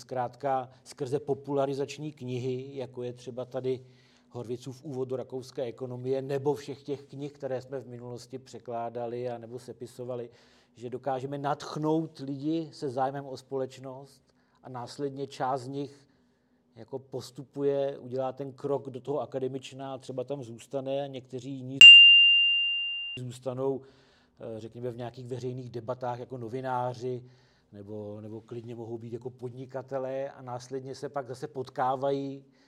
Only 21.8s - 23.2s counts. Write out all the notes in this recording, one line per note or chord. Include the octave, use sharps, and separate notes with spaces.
F7